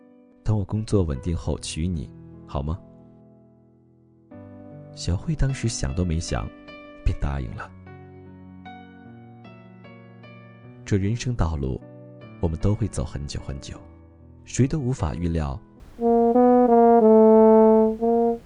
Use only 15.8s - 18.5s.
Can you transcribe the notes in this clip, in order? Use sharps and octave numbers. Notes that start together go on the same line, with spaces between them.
A#3
B3
A#3
A3
A#3